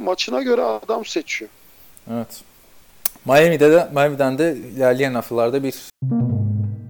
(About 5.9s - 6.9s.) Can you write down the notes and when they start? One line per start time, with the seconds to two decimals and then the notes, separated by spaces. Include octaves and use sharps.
6.02 C3
6.11 A#3
6.20 B2
6.30 G#2